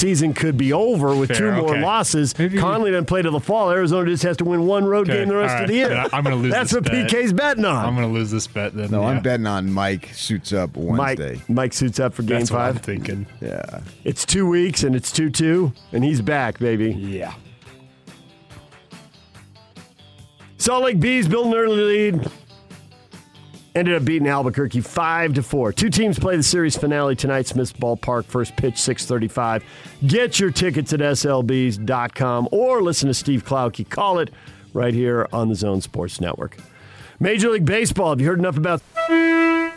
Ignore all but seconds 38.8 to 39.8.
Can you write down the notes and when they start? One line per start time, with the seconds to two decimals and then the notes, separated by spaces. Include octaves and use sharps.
38.96 E5
39.09 E4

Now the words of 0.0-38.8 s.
season could be over with Fair, two more okay. losses. Maybe- Conley doesn't play till the fall. Arizona just has to win one road Okay, game the rest all of the year. Then I'm gonna lose That's this what bet. PK's betting on. I'm going to lose this bet then. No, yeah. I'm betting on Mike suits up Wednesday. Mike suits up for game That's what I'm thinking. Yeah. It's two weeks and it's two two, and he's back, baby. Yeah. Salt Lake Bees built an early lead. Ended up beating Albuquerque five to four. Two teams play the series finale tonight. Smith's Ballpark, first pitch six thirty-five. Get your tickets at slbees.com or listen to Steve Klauke call it right here on the Zone Sports Network. Major League Baseball. Have you heard enough about